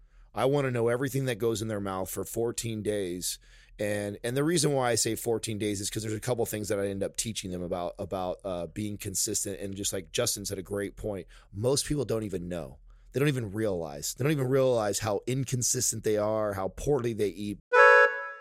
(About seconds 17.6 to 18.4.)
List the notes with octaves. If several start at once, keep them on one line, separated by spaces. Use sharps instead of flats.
A4 B4 C#5